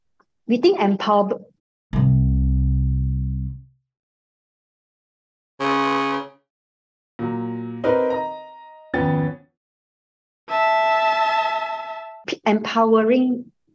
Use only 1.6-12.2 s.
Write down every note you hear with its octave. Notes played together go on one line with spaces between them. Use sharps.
C2 C3
C#3
A#2 F#3
C4 D#4 G4 A#4 B4
D#5 A#5
G#1 F2 B3 C#4 G5 A6
E5 A5